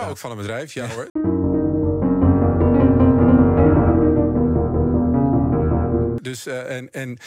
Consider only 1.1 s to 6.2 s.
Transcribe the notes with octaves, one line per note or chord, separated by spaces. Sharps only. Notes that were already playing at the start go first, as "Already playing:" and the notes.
D#4
F#2 E4
F#1
D#4
D#3
D#4
F#1 D4
F#2 C4
F#1 C4
E2 A#3
F#1 B3
C#4
B2 C4
F#1 C4
E2 B3
C4
F#1
D#2 C#4
D#4
D4
E1
E4
D#3 D#4
E1 D4
D#2 B3
E1 A#3
D#2 B3
E1
C#3
E1
D#2
E1
A#2